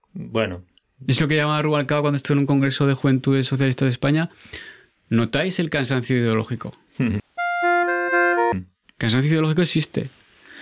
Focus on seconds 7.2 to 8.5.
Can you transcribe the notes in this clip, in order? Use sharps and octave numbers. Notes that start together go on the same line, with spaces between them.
F5
F4
C5
F4
A#4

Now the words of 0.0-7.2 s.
Bueno, Es lo que llamaba Rubalcaba cuando estuvo en un congreso de juventudes socialistas de España. ¿Notáis el cansancio ideológico?